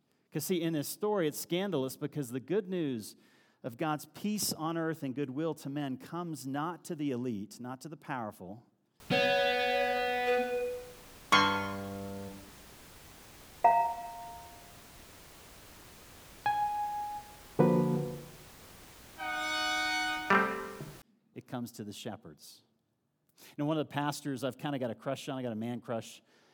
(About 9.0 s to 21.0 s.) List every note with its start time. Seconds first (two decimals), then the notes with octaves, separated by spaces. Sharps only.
9.11 B3 C#5
10.27 B4
11.32 G2 C6 C#6
13.64 F5 A#5
16.46 G#5
17.59 D3 F3 A#3 F#4 B4
19.18 D#4 F#5
20.30 G3 A3 C4